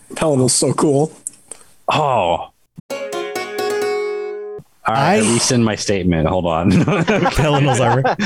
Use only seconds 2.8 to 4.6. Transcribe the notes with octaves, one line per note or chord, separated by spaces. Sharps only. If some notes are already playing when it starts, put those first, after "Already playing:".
G#3 C#4
F#3 F4
G#3 F#4
F#4
G#4
F#4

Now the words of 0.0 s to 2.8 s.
Pelinal's so cool. oh, All